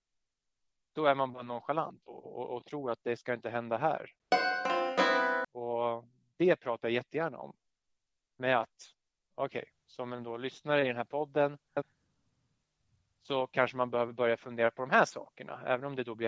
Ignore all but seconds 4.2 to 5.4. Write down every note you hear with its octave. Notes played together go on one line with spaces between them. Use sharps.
C5 F#5
C4 F4
B3 C4 E4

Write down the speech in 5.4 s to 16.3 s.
Och det pratar jag jättegärna om med att okej, okay, som en då lyssnare i den här podden så kanske man behöver börja fundera på de här sakerna, även om det då blir